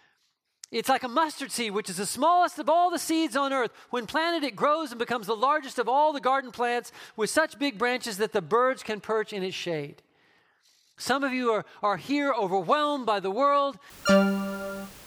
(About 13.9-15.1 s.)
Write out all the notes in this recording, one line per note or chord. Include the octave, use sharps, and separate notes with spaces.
G3 D5 F6